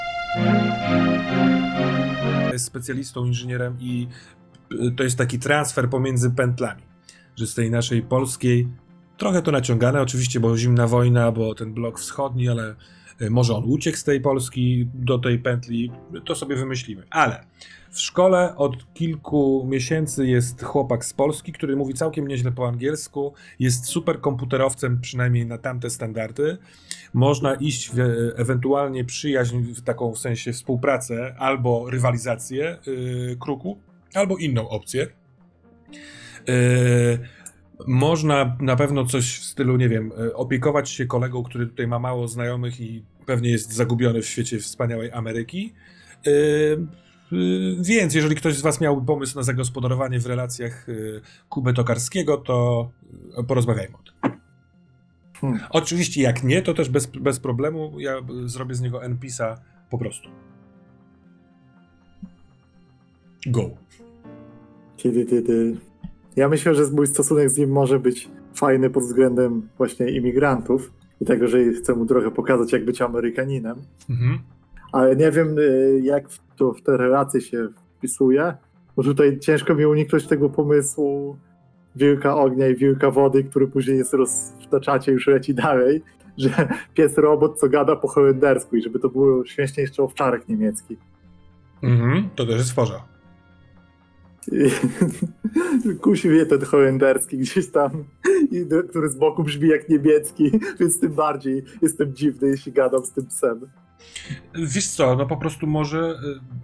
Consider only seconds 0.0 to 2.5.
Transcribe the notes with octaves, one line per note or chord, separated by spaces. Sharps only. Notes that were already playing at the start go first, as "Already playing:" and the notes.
Already playing: F5
A#2 F3 G#3
G#2 F3 G#3 C4 D#5
C3 F#3 C4 F5
C#3 F#3 C4 D#5
C#3 F#3 A#3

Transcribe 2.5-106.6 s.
jest specjalistą, inżynierem i y, to jest taki transfer pomiędzy pętlami, że z tej naszej polskiej, trochę to naciągane oczywiście, bo zimna wojna, bo ten blok wschodni, ale y, może on uciekł z tej Polski do tej pętli, to sobie wymyślimy. Ale w szkole od kilku miesięcy jest chłopak z Polski, który mówi całkiem nieźle po angielsku, jest super komputerowcem, przynajmniej na tamte standardy. Można iść w ewentualnie przyjaźń, w taką w sensie współpracę albo rywalizację yy, kruku, albo inną opcję. można na pewno coś w stylu, nie wiem, e, opiekować się kolegą, który tutaj ma mało znajomych i pewnie jest zagubiony w świecie wspaniałej Ameryki. E, Więc jeżeli ktoś z Was miałby pomysł na zagospodarowanie w relacjach e, Kuby Tokarskiego, to e, porozmawiajmy o tym. Hmm. Oczywiście jak nie, to też bez, bez problemu. Ja zrobię z niego NPisa po prostu. Go. Ty, ty, ty. Ja myślę, że mój stosunek z nim może być fajny pod względem właśnie imigrantów i tego, że chcę mu trochę pokazać, jak być Amerykaninem. Mhm. Ale nie wiem, y, jak w- to w te relacje się wpisuje, bo tutaj ciężko mi uniknąć tego pomysłu wilka ognia i wilka wody, który później jest roztaczacie już leci dalej, że pies robot, co gada po holendersku i żeby to było śmiesznie jeszcze owczarek niemiecki. Mhm. To też jest forza. Kusi mnie ten holenderski gdzieś tam, który z boku brzmi jak niemiecki, więc tym bardziej jestem dziwny, jeśli gadam z tym psem. Wiesz co, no po prostu może y,